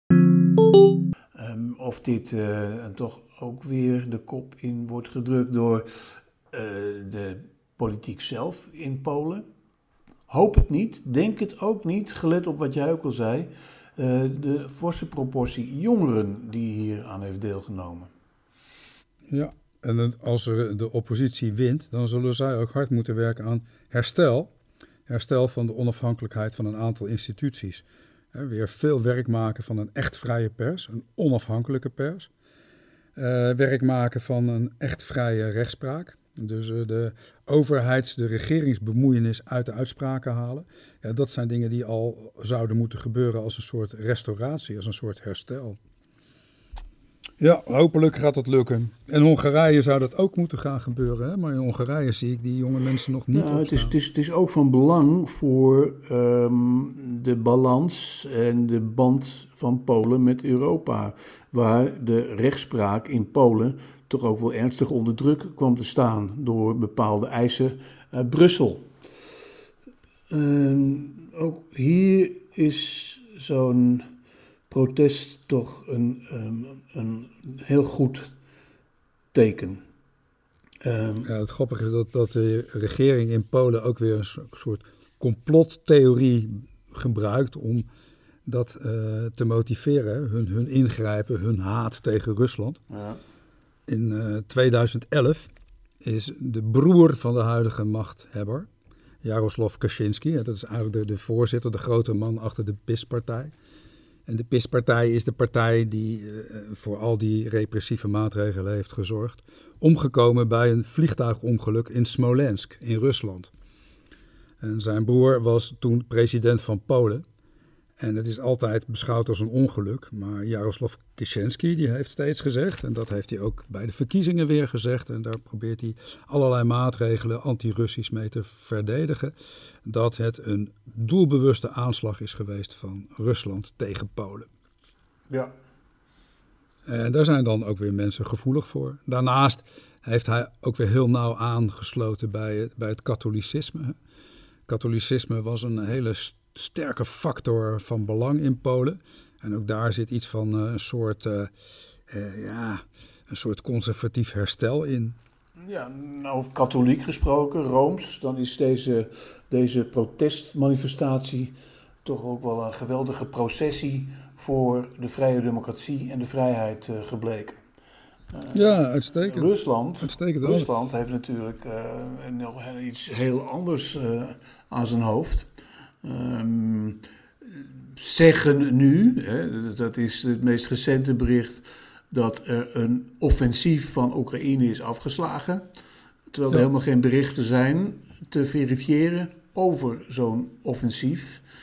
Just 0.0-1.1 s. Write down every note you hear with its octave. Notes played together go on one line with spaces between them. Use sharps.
D3 F3 C4
A4
G4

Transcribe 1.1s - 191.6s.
um, of dit uh, toch ook weer de kop in wordt gedrukt door uh, de politiek zelf in Polen. Hoop het niet, denk het ook niet, gelet op wat jij ook al zei, uh, de forse proportie jongeren die hier aan heeft deelgenomen. Ja, en als er de oppositie wint, dan zullen zij ook hard moeten werken aan herstel. Herstel van de onafhankelijkheid van een aantal instituties. Weer veel werk maken van een echt vrije pers, een onafhankelijke pers. Uh, werk maken van een echt vrije rechtspraak. Dus uh, de overheids-, de regeringsbemoeienis uit de uitspraken halen. Ja, dat zijn dingen die al zouden moeten gebeuren als een soort restauratie, als een soort herstel. Ja, hopelijk gaat dat lukken. In Hongarije zou dat ook moeten gaan gebeuren. Hè? Maar in Hongarije zie ik die jonge mensen nog niet. Nou, het, is, het, is, het is ook van belang voor um, de balans en de band van Polen met Europa. Waar de rechtspraak in Polen toch ook wel ernstig onder druk kwam te staan door bepaalde eisen uit Brussel. Uh, ook hier is zo'n protest toch een, een, een, heel goed teken. Um, ja, het grappige is dat, dat de regering in Polen ook weer een soort complottheorie gebruikt om dat uh, te motiveren, hun, hun ingrijpen, hun haat tegen Rusland. Ja. In uh, 2011 is de broer van de huidige machthebber, Jaroslav Kaczynski, dat is eigenlijk de, de voorzitter, de grote man achter de PIS-partij. En de PIS-partij is de partij die uh, voor al die repressieve maatregelen heeft gezorgd. Omgekomen bij een vliegtuigongeluk in Smolensk in Rusland. En zijn broer was toen president van Polen. En het is altijd beschouwd als een ongeluk. Maar Jaroslav Kaczynski die heeft steeds gezegd, en dat heeft hij ook bij de verkiezingen weer gezegd, en daar probeert hij allerlei maatregelen anti-Russisch mee te verdedigen, dat het een doelbewuste aanslag is geweest van Rusland tegen Polen. Ja. En daar zijn dan ook weer mensen gevoelig voor. Daarnaast heeft hij ook weer heel nauw aangesloten bij het, bij het katholicisme. Katholicisme was een hele sterke factor van belang in Polen. En ook daar zit iets van uh, een soort, uh, uh, ja, een soort conservatief herstel in. Ja, nou, over katholiek gesproken, Rooms, dan is deze, deze protestmanifestatie toch ook wel een geweldige processie voor de vrije democratie en de vrijheid gebleken. ja, uitstekend. Rusland, uitstekend Rusland heeft natuurlijk nog iets heel anders aan zijn hoofd. Um, zeggen nu, hè, dat is het meest recente bericht, dat er een offensief van Oekraïne is afgeslagen. Terwijl er ja. helemaal geen berichten zijn te verifiëren over zo'n offensief.